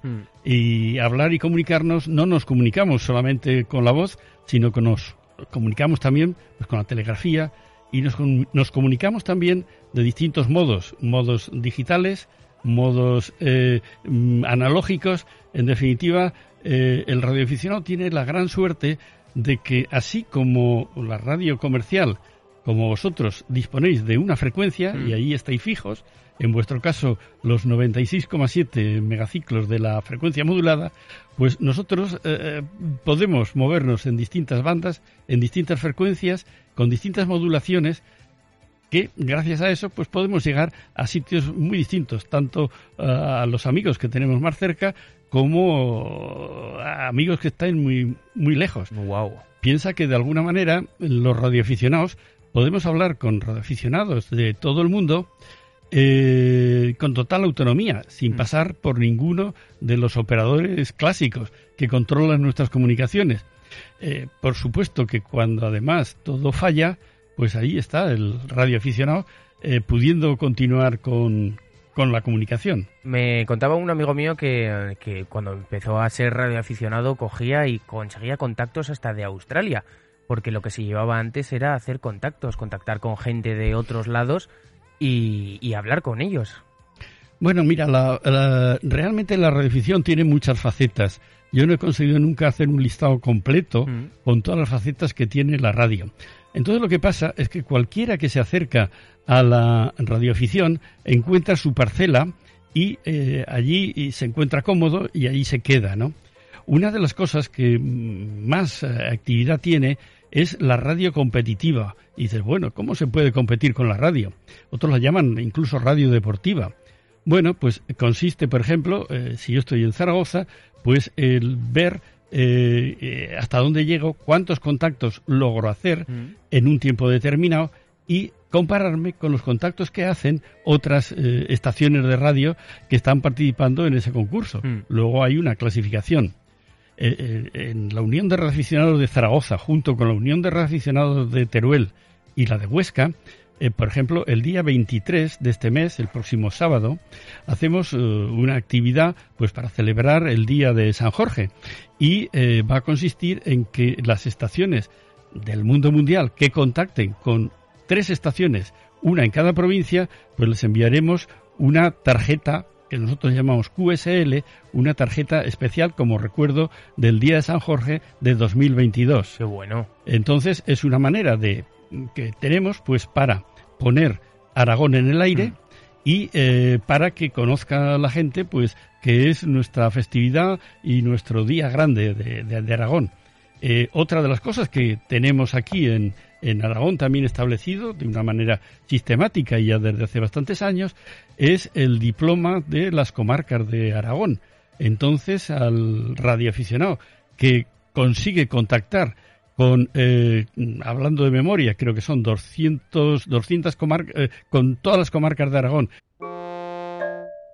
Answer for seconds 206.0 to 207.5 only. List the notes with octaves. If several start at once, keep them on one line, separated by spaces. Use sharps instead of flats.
F3 G#4
D5 E5